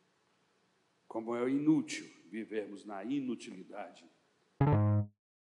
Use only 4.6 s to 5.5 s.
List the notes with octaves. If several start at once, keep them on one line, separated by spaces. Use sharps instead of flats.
C#3
D3
G#2